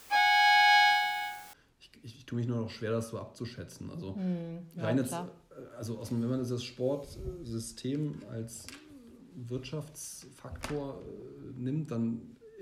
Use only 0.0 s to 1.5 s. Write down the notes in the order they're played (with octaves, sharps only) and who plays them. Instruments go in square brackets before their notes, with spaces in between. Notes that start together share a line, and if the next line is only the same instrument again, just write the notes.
[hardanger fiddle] F#5 G#5